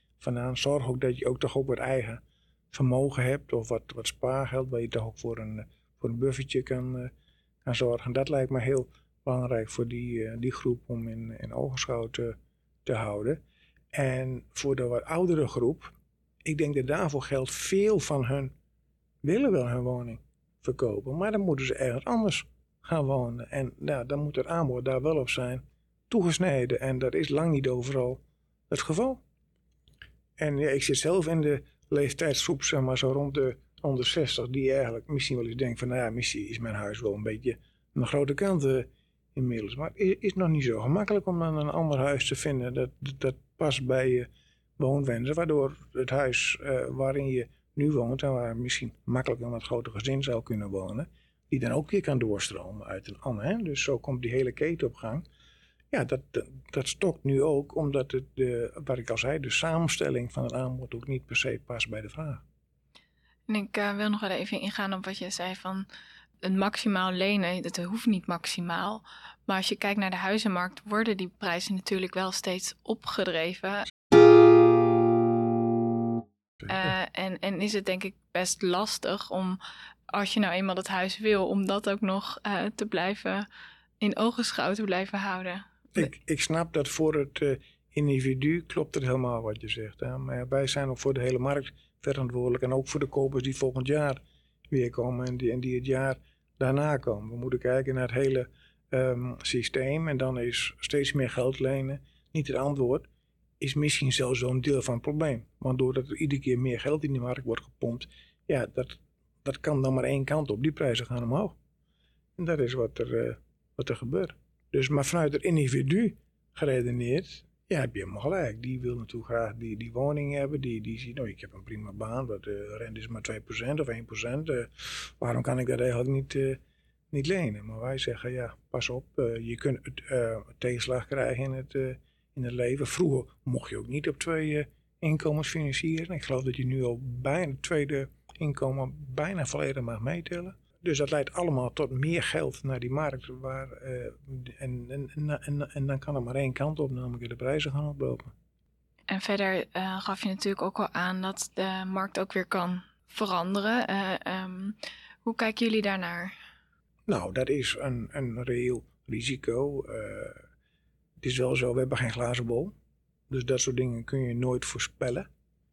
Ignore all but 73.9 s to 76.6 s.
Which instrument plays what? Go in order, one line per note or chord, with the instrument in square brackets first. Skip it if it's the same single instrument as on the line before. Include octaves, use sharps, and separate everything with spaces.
[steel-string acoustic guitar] A#2 F4 G4 G#4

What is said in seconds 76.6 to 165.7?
Uh, en, en is het denk ik best lastig om, als je nou eenmaal dat huis wil, om dat ook nog uh, te blijven in ogenschouw te blijven houden. Ik, ik snap dat voor het individu klopt het helemaal wat je zegt. Hè? Maar wij zijn ook voor de hele markt verantwoordelijk. En ook voor de kopers die volgend jaar weer komen en die, en die het jaar daarna komen. We moeten kijken naar het hele um, systeem. En dan is steeds meer geld lenen niet het antwoord. Is misschien zelfs zo'n deel van het probleem. Want doordat er iedere keer meer geld in die markt wordt gepompt. Ja, dat, dat kan dan maar één kant op. Die prijzen gaan omhoog. En dat is wat er, uh, wat er gebeurt. Dus maar vanuit het individu geredeneerd ja, heb je helemaal gelijk. Die wil natuurlijk graag die, die woning hebben. Die, die ziet, nou, ik heb een prima baan, maar de rente is maar 2% of 1%. Uh, eh, waarom kan ik dat eigenlijk niet, uh, niet lenen? Maar wij zeggen, ja, pas op. Uh, je kunt tegenslag krijgen in het, in het leven. Vroeger mocht je ook niet op twee inkomens financieren. Ik geloof dat je nu al bijna tweede inkomen bijna volledig mag meetellen. Dus dat leidt allemaal tot meer geld naar die markt. Waar, uh, en, en, en, en, dan kan er maar één kant op, namelijk de prijzen gaan oplopen. En verder uh, gaf je natuurlijk ook al aan dat de markt ook weer kan veranderen. Uh, um, hoe kijken jullie daarnaar? Nou, dat is een, een reëel risico. het is wel zo, we hebben geen glazen bol. Dus dat soort dingen kun je nooit voorspellen.